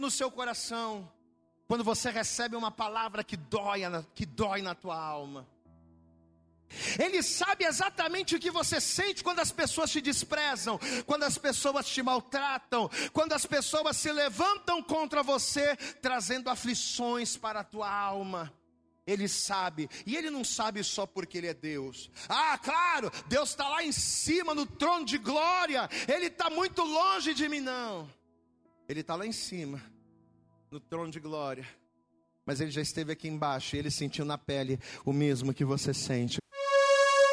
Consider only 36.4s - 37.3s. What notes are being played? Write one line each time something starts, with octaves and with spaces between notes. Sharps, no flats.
C#5